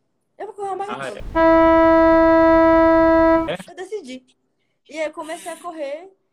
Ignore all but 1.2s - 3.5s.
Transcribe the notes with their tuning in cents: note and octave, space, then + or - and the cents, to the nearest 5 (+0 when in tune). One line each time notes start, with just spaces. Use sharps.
E4 -15